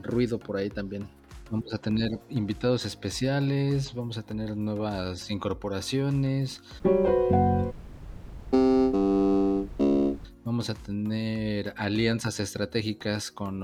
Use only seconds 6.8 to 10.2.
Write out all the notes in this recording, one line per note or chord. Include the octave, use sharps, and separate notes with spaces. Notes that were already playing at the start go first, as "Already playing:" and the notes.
F#3 G3 C#5
F#4 B4 C5
F#1 F#5
C3
G2
C#2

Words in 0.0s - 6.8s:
ruido por ahí también. Vamos a tener invitados especiales, vamos a tener nuevas incorporaciones,